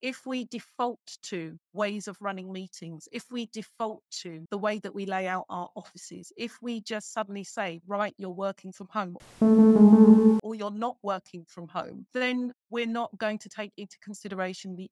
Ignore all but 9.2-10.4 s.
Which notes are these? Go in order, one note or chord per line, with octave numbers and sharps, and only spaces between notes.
A3
A3
G#3
A3
G#3
A3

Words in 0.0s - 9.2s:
If we default to ways of running meetings, if we default to the way that we lay out our offices, if we just suddenly say, right, you're working from home